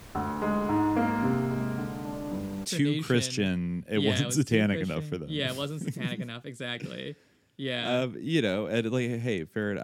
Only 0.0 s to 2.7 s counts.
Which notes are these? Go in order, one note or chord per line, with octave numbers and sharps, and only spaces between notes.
D2
G#3
G#2
A#3
C3
G#3
D3
D4
G2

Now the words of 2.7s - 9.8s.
too. Christian. It Yeah, wasn't was satanic enough for them. Yeah, it wasn't satanic enough. Exactly. Yeah. Um, you know, and like, hey, fair.